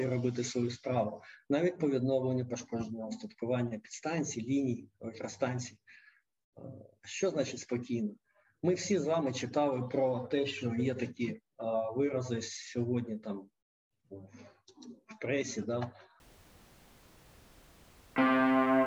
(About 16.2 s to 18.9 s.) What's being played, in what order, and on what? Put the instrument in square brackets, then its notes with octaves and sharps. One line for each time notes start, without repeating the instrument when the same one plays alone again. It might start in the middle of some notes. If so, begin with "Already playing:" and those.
[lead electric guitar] C3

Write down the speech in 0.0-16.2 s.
і робити свою справу, навіть по відновленню пошкодженого остаткування підстанцій, ліній, електростанцій. Е, що значить спокійно? Ми всі з вами читали про те, що є такі е, вирази сьогодні там в пресі, да?